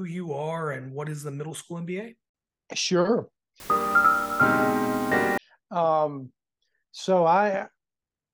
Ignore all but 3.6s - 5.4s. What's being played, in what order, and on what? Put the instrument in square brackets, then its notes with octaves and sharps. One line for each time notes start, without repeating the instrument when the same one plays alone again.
[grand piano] G3 A#3 D4 [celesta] D#6
[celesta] F6
E6
[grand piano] B2 G#3 C4 D#4 G4 [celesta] F6
[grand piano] G3 A#3 D4 F#4 [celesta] A#6